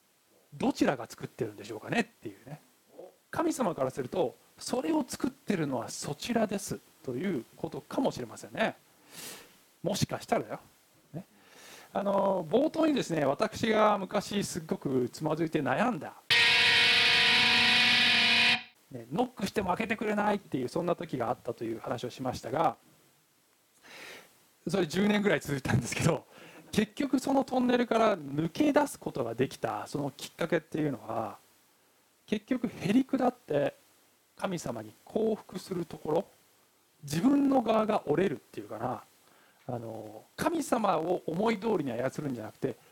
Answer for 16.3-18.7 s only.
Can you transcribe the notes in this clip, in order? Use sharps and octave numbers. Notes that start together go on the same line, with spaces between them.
A#3 B3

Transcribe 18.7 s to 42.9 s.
ね、ノックしても開けてくれないっていうそんな時があったという話をしましたが それ10年ぐらい続いたんですけど 結局そのトンネルから抜け出すことができたそのきっかけっていうのは結局へり下って神様に降伏するところ自分の側が折れるっていうかなあの神様を思い通りに操るんじゃなくて